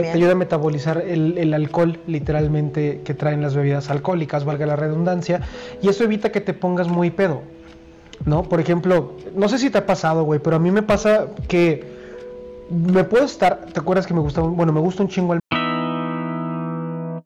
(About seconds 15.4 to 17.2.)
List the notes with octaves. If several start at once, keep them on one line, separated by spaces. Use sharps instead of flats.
E3 B3 D#4 E5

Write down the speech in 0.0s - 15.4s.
te ayuda a metabolizar el, el alcohol, literalmente, que traen las bebidas alcohólicas, valga la redundancia. Y eso evita que te pongas muy pedo. ¿No? Por ejemplo, no sé si te ha pasado, güey, pero a mí me pasa que me puedo estar, ¿te acuerdas que me gusta, un- bueno, me gusta un chingo el